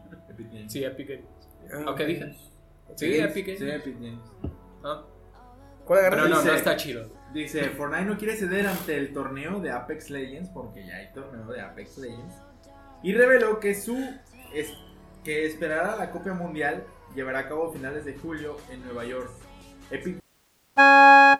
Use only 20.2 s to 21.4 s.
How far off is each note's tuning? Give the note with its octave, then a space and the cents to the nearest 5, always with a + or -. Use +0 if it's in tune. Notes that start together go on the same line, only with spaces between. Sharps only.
C#4 +0 G#5 +0